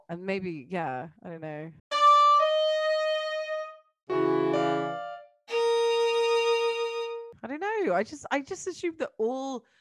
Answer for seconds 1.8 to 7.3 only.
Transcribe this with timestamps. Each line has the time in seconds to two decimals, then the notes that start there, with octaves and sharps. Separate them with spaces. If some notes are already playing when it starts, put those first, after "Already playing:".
1.92 D5
2.40 D#5
4.10 C#3 E3 F#4
4.53 D5 F5
5.48 A#4 D#6